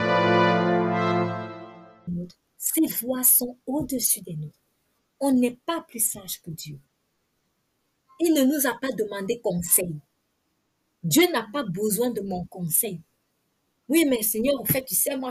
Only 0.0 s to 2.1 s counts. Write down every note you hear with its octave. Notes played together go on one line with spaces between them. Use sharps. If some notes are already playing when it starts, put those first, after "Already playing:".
Already playing: A2 F3 B4 D5
C5 E5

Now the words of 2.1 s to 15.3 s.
nôtres. Ses voix sont au-dessus des nôtres. On n'est pas plus sage que Dieu. Il ne nous a pas demandé conseil. Dieu n'a pas besoin de mon conseil. Oui, mais Seigneur, en fait, tu sais, moi,